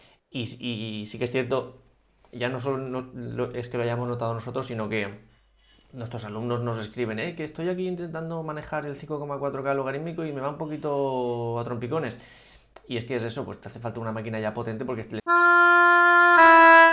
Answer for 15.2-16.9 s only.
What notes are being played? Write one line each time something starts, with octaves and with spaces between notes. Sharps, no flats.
F4
E4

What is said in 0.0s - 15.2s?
Y, sí que es cierto, ya no solo no, es que lo hayamos notado nosotros, sino que nuestros alumnos nos escriben, eh, que estoy aquí intentando manejar el 5,4K logarítmico y me va un poquito a trompicones. Y es que es eso, pues te hace falta una máquina ya potente porque le